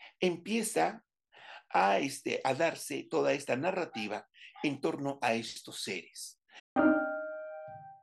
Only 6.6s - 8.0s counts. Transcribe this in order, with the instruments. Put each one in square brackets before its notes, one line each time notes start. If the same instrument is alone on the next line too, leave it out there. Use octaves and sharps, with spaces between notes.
[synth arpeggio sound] C4 D4 D#4 [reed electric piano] D#5 F6 [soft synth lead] G5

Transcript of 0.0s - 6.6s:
empieza a, este, a darse toda esta narrativa en torno a estos seres,